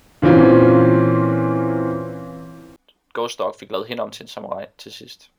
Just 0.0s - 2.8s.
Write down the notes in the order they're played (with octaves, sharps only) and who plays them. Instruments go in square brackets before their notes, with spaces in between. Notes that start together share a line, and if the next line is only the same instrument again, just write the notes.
[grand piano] A#2 E3 C4 C#4 F4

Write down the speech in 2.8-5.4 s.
Ghost Dog fik lavet hende om til en samurai til sidst.